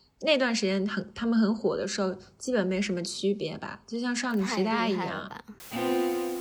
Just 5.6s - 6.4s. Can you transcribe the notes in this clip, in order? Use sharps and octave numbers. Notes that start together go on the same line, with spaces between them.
B3 C4 F4